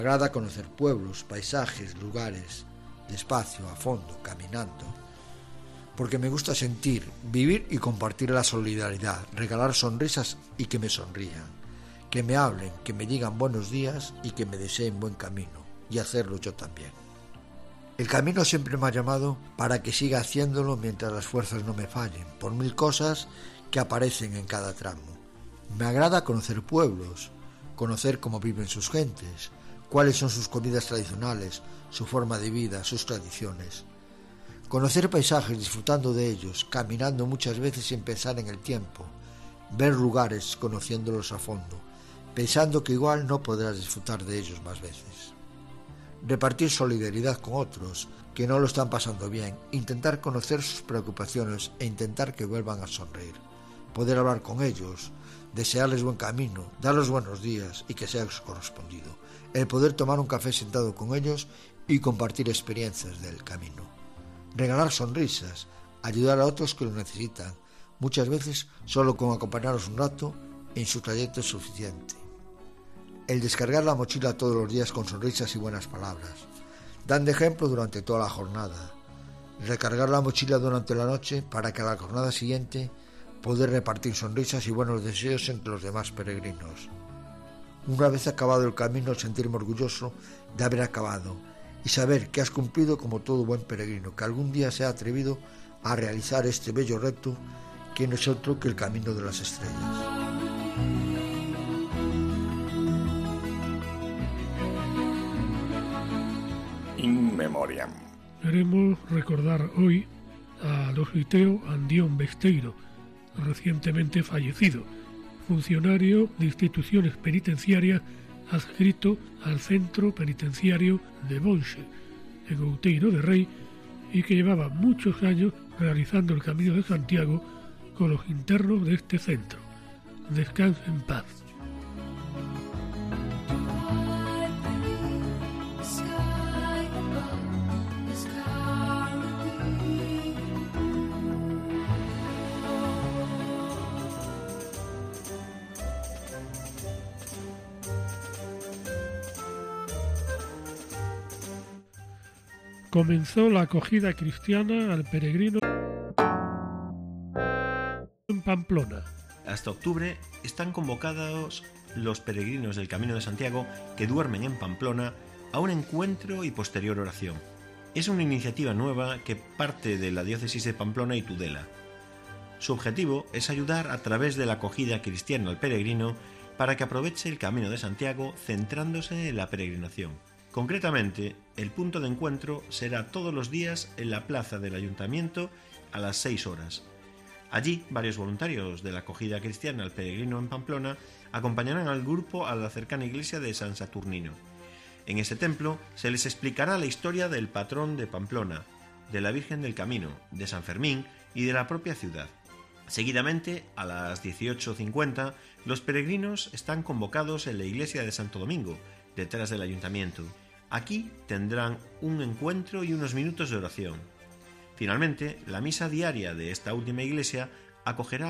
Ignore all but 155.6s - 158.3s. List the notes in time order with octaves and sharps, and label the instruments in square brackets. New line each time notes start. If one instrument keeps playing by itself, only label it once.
[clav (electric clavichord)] B1 A#3 F4 [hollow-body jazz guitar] D4
[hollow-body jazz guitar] F2 G5 [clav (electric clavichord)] A2 F#3 [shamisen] D3 A3
[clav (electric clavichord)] B1 [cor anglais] C4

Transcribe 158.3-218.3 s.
en Pamplona. Hasta octubre están convocados los peregrinos del Camino de Santiago que duermen en Pamplona a un encuentro y posterior oración. Es una iniciativa nueva que parte de la diócesis de Pamplona y Tudela. Su objetivo es ayudar a través de la acogida cristiana al peregrino para que aproveche el Camino de Santiago centrándose en la peregrinación. Concretamente, el punto de encuentro será todos los días en la plaza del ayuntamiento a las 6 horas. Allí, varios voluntarios de la acogida cristiana al peregrino en Pamplona acompañarán al grupo a la cercana iglesia de San Saturnino. En ese templo se les explicará la historia del patrón de Pamplona, de la Virgen del Camino, de San Fermín y de la propia ciudad. Seguidamente, a las 18.50, los peregrinos están convocados en la iglesia de Santo Domingo, detrás del ayuntamiento. Aquí tendrán un encuentro y unos minutos de oración. Finalmente, la misa diaria de esta última iglesia acogerá